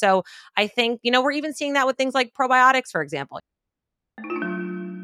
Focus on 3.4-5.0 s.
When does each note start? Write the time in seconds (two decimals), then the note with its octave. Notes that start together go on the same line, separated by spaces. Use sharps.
4.18 A3
4.24 D#4
4.30 F4
4.36 D4
4.42 F#3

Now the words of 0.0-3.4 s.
So I think, you know, we're even seeing that with things like probiotics, for example.